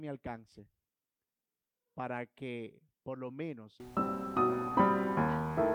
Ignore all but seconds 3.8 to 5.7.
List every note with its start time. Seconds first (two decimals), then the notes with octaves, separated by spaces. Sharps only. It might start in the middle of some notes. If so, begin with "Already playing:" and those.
Already playing: B2
3.97 G3 C4 E6
4.36 B2 D#6
4.77 G3 C4 B5
5.17 D#2
5.57 D#3 A3 E4